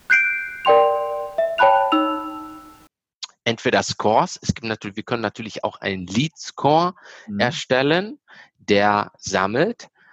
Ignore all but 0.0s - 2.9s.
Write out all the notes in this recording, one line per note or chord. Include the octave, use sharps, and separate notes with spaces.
F#6 G6 C7 D7
A#4 D5 G5 C6 F7
E5
C#5 G5 A5 B5 F#6 F7
D#4 E6 F7